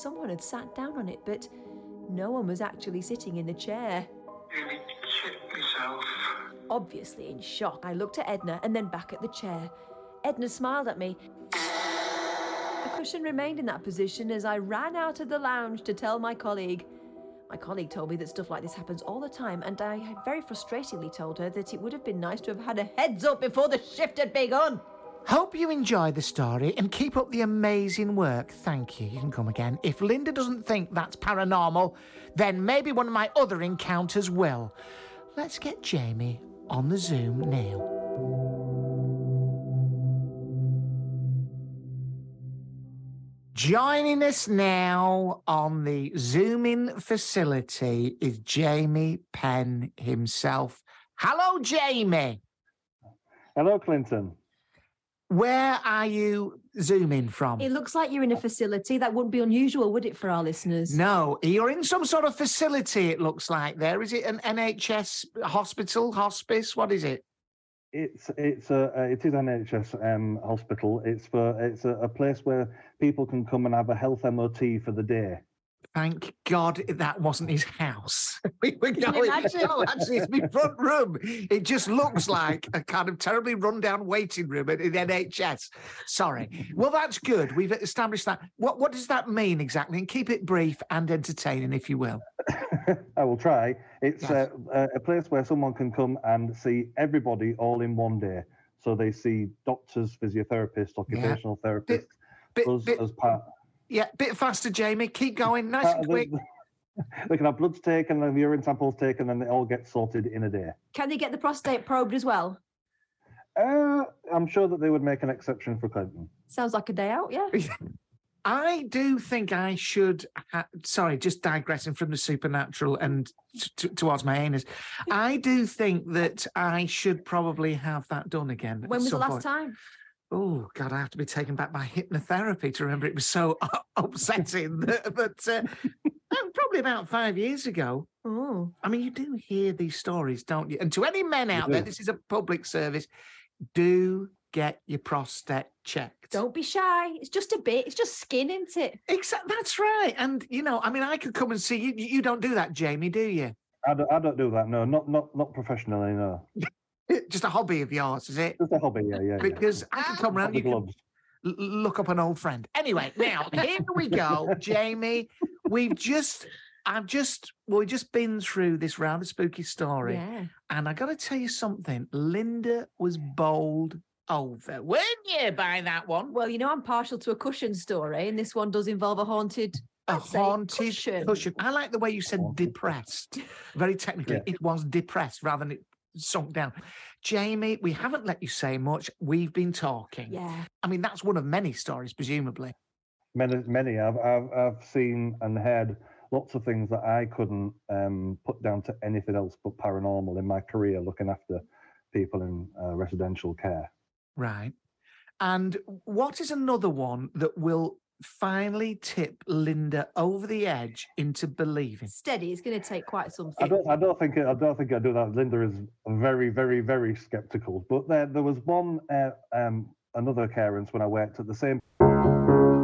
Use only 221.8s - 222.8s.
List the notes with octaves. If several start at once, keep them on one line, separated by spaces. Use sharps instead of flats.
C#2
C#2
C#3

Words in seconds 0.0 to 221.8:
someone had sat down on it, but no one was actually sitting in the chair. Nearly shit myself. Obviously in shock, I looked at Edna and then back at the chair. Edna smiled at me. The cushion remained in that position as I ran out of the lounge to tell my colleague. My colleague told me that stuff like this happens all the time, and I very frustratingly told her that it would have been nice to have had a heads up before the shift had begun. Hope you enjoy the story and keep up the amazing work. Thank you. You can come again. If Linda doesn't think that's paranormal, then maybe one of my other encounters will. Let's get Jamie on the Zoom now. Joining us now on the Zooming facility is Jamie Penn himself. Hello, Jamie. Hello, Clinton. Where are you zooming from? It looks like you're in a facility. That wouldn't be unusual, would it, for our listeners? No, you're in some sort of facility, it looks like there. Is it an NHS hospital, hospice? What is it? It's it's a uh, it is an NHS um, hospital. It's for it's a, a place where people can come and have a health MOT for the day. Thank God that wasn't his house. we were going, imagine? no, actually, it's my front room. It just looks like a kind of terribly run-down waiting room at in NHS. Sorry. Well, that's good. We've established that. What what does that mean exactly? And keep it brief and entertaining, if you will. I will try. It's uh, a, a place where someone can come and see everybody all in one day. So they see doctors, physiotherapists, occupational therapists, us bit- as part. Yeah, bit faster, Jamie. Keep going, nice part and quick. they can have bloods taken and urine samples taken, and they all get sorted in a day. Can they get the prostate probed as well? Uh, I'm sure that they would make an exception for Clinton. Sounds like a day out, yeah. I do think I should. Ha- sorry, just digressing from the supernatural and t- towards my anus. I do think that I should probably have that done again. When was the last point. time? Oh God, I have to be taken back by hypnotherapy to remember it was so upsetting. but uh, probably about five years ago. Oh, I mean, you do hear these stories, don't you? And to any men You out there, this is a public service. Do get your prostate checked. don't be shy. It's just a bit. It's just skin, isn't it? Exactly. That's right. And you know, I mean, I could come and see you. You don't do that, Jamie, do you? I don't, I don't do that. No, not not not professionally. No, Just a hobby of yours, is it? just a hobby. Yeah, yeah. yeah. Because I can ah. come around. You can look up an old friend. Anyway, now here we go, Jamie. We've just, I've just, well, we've just been through this rather spooky story, Yeah. and I got to tell you something. Linda was bowled over, weren't you? By that one, Well, you know, I'm partial to a cushion story, and this one does involve a haunted. a I'd haunted cushion. cushion. I like the way you said depressed. Very technically, Yeah. it was depressed rather than it sunk down. Jamie, we haven't let you say much. We've been talking. Yeah. I mean, that's one of many stories, presumably. Many, many. I've, I've, I've seen and heard lots of things that I couldn't um, put down to anything else but paranormal in my career, looking after people in uh, residential care. Right. And what is another one that will finally tip Linda over the edge into believing? Steady. It's going to take quite I something. don't, I don't think, I don't think I do that. Linda is very, very, very skeptical. But there, there was one, uh, um, another occurrence when I worked at the same